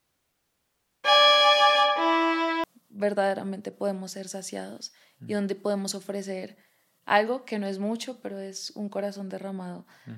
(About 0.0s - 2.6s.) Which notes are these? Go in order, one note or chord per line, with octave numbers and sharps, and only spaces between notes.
D5 G#5
E4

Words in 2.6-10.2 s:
verdaderamente podemos ser saciados y donde podemos ofrecer algo que no es mucho, pero es un corazón derramado